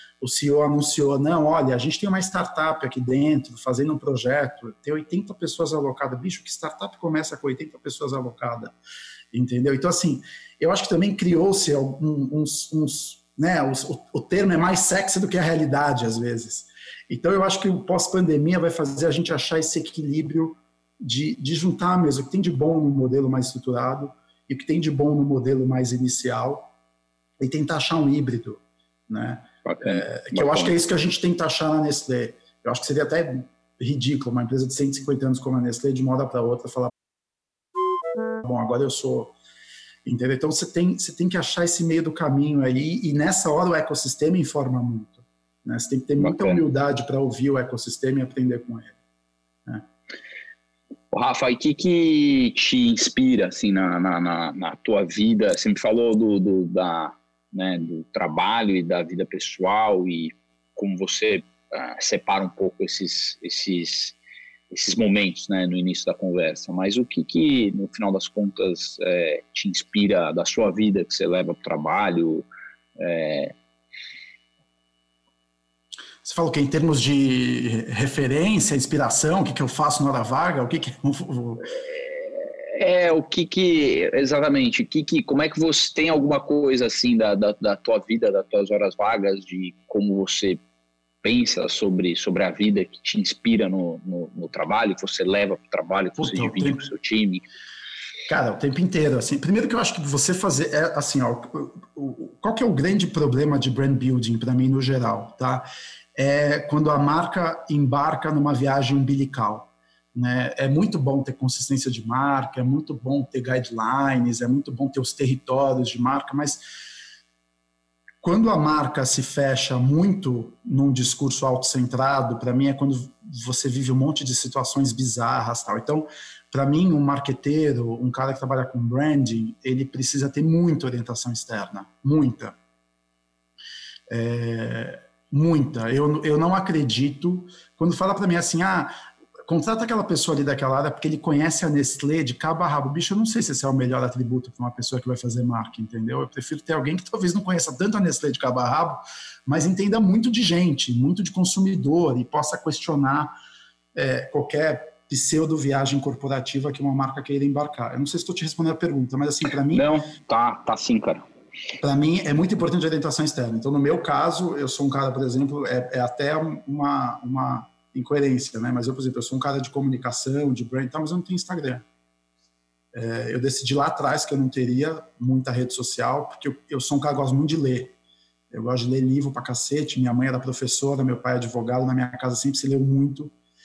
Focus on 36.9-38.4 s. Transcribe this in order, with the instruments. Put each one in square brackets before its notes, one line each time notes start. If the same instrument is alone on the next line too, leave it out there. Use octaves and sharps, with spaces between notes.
[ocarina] F#4 [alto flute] C6
[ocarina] B4 [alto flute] E5
[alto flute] A3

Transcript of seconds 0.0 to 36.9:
o CEO anunciou, não, olha, a gente tem uma startup aqui dentro, fazendo um projeto, tem 80 pessoas alocadas. Bicho, que startup começa com 80 pessoas alocadas? Entendeu? Então, assim, eu acho que também criou-se uns, uns, né, o, o termo é mais sexy do que a realidade, às vezes. Então, eu acho que o pós-pandemia vai fazer a gente achar esse equilíbrio de, de juntar mesmo o que tem de bom no modelo mais estruturado e o que tem de bom no modelo mais inicial e tentar achar um híbrido, né? É, que eu acho que é isso que a gente que taxar na Nestlé. Eu acho que seria até ridículo uma empresa de 150 anos como a Nestlé, de uma hora para outra, falar,